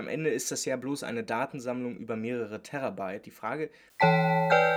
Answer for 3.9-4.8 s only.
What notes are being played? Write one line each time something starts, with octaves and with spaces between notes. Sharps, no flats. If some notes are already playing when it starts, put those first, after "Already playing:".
E3 C#5 G5 A5 B6
B4 D5 G5 G#5 F6 G6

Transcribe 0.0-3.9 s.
am Ende ist das ja bloß eine Datensammlung über mehrere Terabyte. Die Frage,